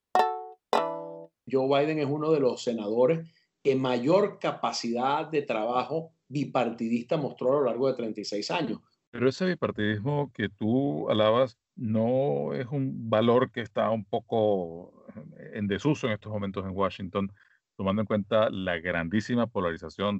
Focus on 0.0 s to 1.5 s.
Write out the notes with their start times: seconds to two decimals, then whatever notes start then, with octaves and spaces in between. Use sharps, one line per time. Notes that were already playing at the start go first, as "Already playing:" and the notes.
0.15 F#4 A4
0.73 E3 D4 B4